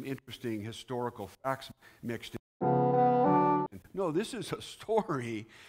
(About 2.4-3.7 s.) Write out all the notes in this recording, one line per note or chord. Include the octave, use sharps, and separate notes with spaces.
C#3 F3 B3
B3
D3 F#3 D4